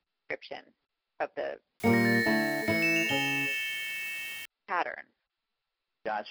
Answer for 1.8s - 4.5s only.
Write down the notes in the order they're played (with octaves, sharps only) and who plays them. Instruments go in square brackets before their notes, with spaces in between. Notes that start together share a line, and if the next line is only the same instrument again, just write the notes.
[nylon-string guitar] A#2 G3 A#3 [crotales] C#7
[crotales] A#6
A6
A#6
[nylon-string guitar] D3 A3 E4
[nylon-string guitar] E3 A3 E4 [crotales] C#7
[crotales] E7
F7
[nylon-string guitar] C#3 C#4 [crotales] G7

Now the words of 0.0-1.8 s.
description of the